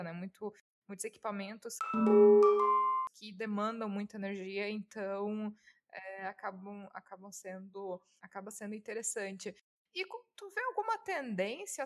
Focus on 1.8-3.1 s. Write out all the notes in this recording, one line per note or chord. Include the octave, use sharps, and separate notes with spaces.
E6
A3
G#4
D6
C6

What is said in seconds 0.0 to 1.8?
né? Muito, muitos equipamentos